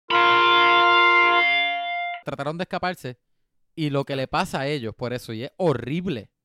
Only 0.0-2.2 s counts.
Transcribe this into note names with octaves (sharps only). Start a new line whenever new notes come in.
F4 A#4 F5 B5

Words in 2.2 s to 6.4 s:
trataron de escaparse y lo que le pasa a ellos por eso. Y es horrible